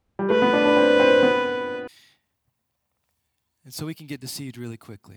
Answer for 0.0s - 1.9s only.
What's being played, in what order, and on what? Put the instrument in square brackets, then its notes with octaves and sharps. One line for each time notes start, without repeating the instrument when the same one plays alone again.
[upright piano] G3
[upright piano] A3 [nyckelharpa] B4
[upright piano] B3
D4
D4
C4
C4
B3